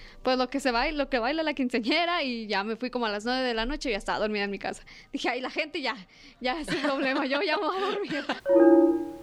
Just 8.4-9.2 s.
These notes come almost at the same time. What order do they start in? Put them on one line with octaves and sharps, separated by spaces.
C#5 F4 E4 A#4 D4